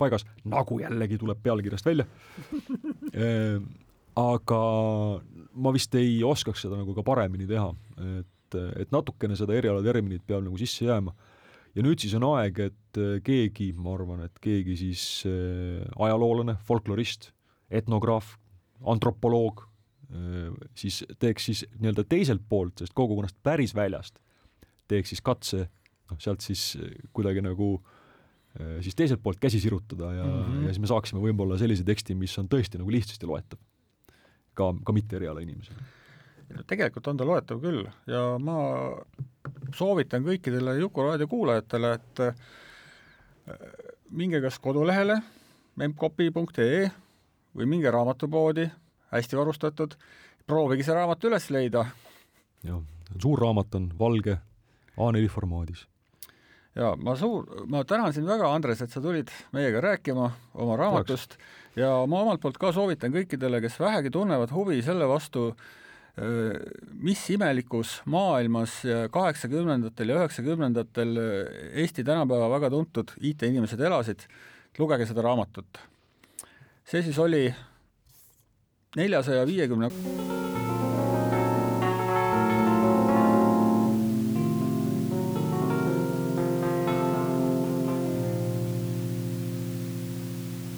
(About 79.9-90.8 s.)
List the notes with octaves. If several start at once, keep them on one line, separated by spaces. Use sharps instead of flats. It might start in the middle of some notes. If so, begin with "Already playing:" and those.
Already playing: F#3
F#3 C4
A4
F#3 A#4
A4
A#2 A4
F4
A#2 C4
D#4
C#4
F#3
D#4
F#3 A4
A#2
F#3 F#4
A4
F#3
A4
A2 A#4
A4
A2
F4
F#3 C#4
C4
A2 C#4
F4
D#4
F#3
A2
C3
C3
D#3 F4
C3
F#3
F#3
D#3 A4
F#4
C3
A#4
F3
C3
F3
F3
C3 A4
C3
C3
C3
F3 F4
D#4
A#2
C4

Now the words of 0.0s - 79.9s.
paigas, nagu jällegi tuleb pealkirjast välja aga ma vist ei oskaks seda nagu ka paremini teha, et, et natukene seda erialaterminit peab nagu sisse jääma. ja nüüd siis on aeg, et keegi, ma arvan, et keegi siis äh, ajaloolane, folklorist, etnograaf, antropoloog, äh, siis teeks siis nii-öelda teiselt poolt, sellest kogukonnast päris väljast, teeks siis katse noh, sealt siis kuidagi nagu äh, siis teiselt poolt käsi sirutada ja mm, -hmm. ja siis me saaksime võib-olla sellise teksti, mis on tõesti nagu lihtsasti loetav ka, ka mitte erialainimesele? tegelikult on ta loetav küll ja ma soovitan kõikidele Juku raadio kuulajatele, et äh, minge kas kodulehele memcopy.ee või minge raamatupoodi, hästi varustatud, proovige see raamat üles leida. jah, suur raamat on valge A4 formaadis ja ma suur, ma tänan sind väga, Andres, et sa tulid meiega rääkima oma raamatust Tahaks. Ja ma omalt poolt ka soovitan kõikidele, kes vähegi tunnevad huvi selle vastu, mis imelikus maailmas kaheksakümnendatel ja üheksakümnendatel Eesti tänapäeva väga tuntud IT-inimesed elasid, lugege seda raamatut. see siis oli neljasaja viiekümne